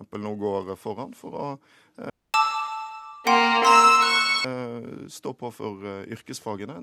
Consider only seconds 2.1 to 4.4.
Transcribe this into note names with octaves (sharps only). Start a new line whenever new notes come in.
A5 D6 E6
A#3 F#5 G5 C6
A#5 C6 E6
C#6 F#6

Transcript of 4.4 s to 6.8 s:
stå på for yrkesfagene.